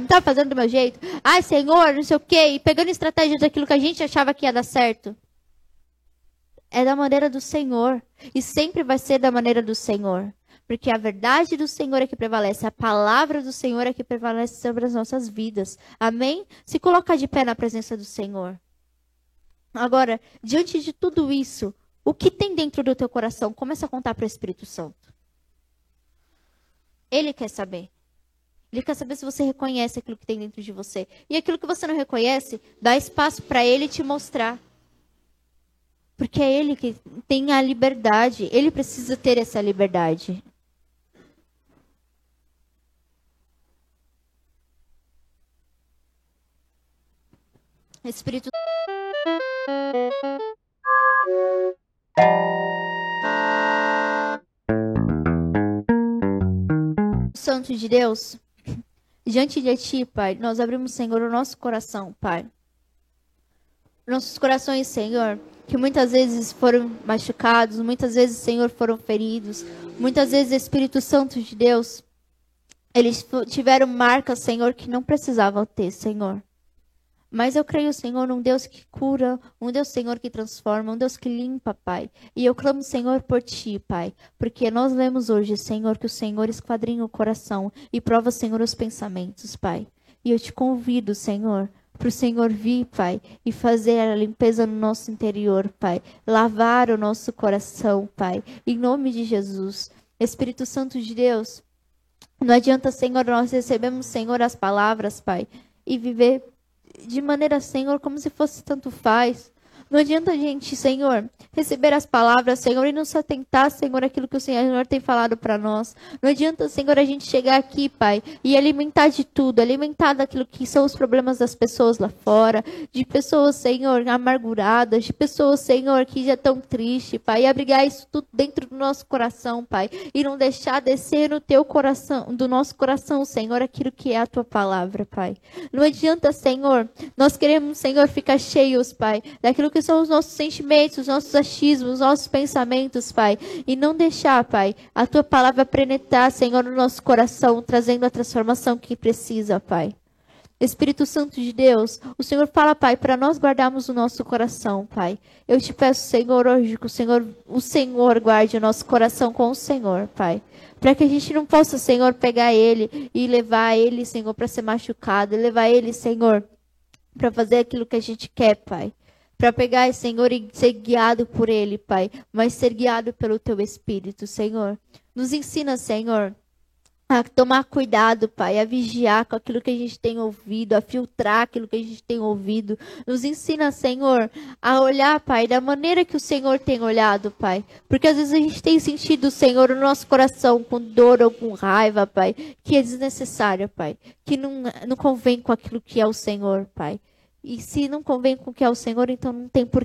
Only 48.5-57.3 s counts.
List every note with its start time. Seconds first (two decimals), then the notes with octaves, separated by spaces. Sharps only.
48.54 E5
48.67 E5
48.88 G4
49.13 D5
49.26 E4
49.40 C5
49.68 C#4
49.93 B3
50.10 C#5
50.23 C#4
50.39 A4
50.86 C5 C6 D6 G#6
51.25 F#4 C#5
52.17 F3 G3 D#5 F#5 A5 A#5
53.23 A3 D4 C5
54.69 A2
54.96 A1
55.09 D#2
55.26 E2
55.55 G#2
55.89 A#3
56.22 G2
56.41 F#2
56.70 D#3
56.98 G#3
57.13 B1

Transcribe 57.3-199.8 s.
Santo de Deus, diante de Ti, Pai, nós abrimos, Senhor, o nosso coração, Pai. Nossos corações, Senhor, que muitas vezes foram machucados, muitas vezes, Senhor, foram feridos, muitas vezes, Espírito Santo de Deus, eles tiveram marcas, Senhor, que não precisavam ter, Senhor. Mas eu creio, Senhor, num Deus que cura, um Deus, Senhor, que transforma, um Deus que limpa, Pai. E eu clamo, Senhor, por Ti, Pai. Porque nós lemos hoje, Senhor, que o Senhor esquadrinha o coração e prova, Senhor, os pensamentos, Pai. E eu te convido, Senhor, para o Senhor vir, Pai, e fazer a limpeza no nosso interior, Pai. Lavar o nosso coração, Pai. Em nome de Jesus. Espírito Santo de Deus, não adianta, Senhor, nós recebemos, Senhor, as palavras, Pai, e viver de maneira, Senhor, como se fosse tanto faz. Não adianta a gente, Senhor, receber as palavras, Senhor, e não se atentar, Senhor, aquilo que o Senhor tem falado para nós. Não adianta, Senhor, a gente chegar aqui, Pai, e alimentar de tudo, alimentar daquilo que são os problemas das pessoas lá fora, de pessoas, Senhor, amarguradas, de pessoas, Senhor, que já estão tristes, Pai, e abrigar isso tudo dentro do nosso coração, Pai, e não deixar descer no teu coração, do nosso coração, Senhor, aquilo que é a tua palavra, Pai. Não adianta, Senhor, nós queremos, Senhor, ficar cheios, Pai, daquilo que são os nossos sentimentos, os nossos achismos, os nossos pensamentos, Pai. E não deixar, Pai, a tua palavra penetrar, Senhor, no nosso coração, trazendo a transformação que precisa, Pai. Espírito Santo de Deus, o Senhor fala, Pai, para nós guardarmos o nosso coração, Pai. Eu te peço, Senhor, hoje que o Senhor, o Senhor guarde o nosso coração com o Senhor, Pai. Para que a gente não possa, Senhor, pegar ele e levar ele, Senhor, para ser machucado, levar ele, Senhor, para fazer aquilo que a gente quer, Pai para pegar, Senhor, e ser guiado por Ele, Pai, mas ser guiado pelo Teu Espírito, Senhor. Nos ensina, Senhor, a tomar cuidado, Pai, a vigiar com aquilo que a gente tem ouvido, a filtrar aquilo que a gente tem ouvido. Nos ensina, Senhor, a olhar, Pai, da maneira que o Senhor tem olhado, Pai. Porque às vezes a gente tem sentido, Senhor, no nosso coração com dor ou com raiva, Pai, que é desnecessário, Pai, que não, não convém com aquilo que é o Senhor, Pai. E se não convém com o que é o Senhor, então não tem por